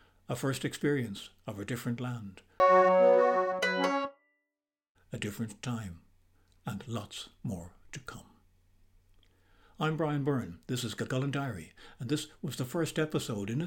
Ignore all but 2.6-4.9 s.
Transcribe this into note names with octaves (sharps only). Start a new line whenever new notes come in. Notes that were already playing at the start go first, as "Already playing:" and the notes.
Already playing: F#4 C#5
F#3
F#3
B3
F#4
F#3
F#3
F#3 B4
C#4
C#5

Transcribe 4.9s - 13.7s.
a different time, and lots more to come. I'm Brian Byrne, this is Kilcullen Diary, and this was the first episode in a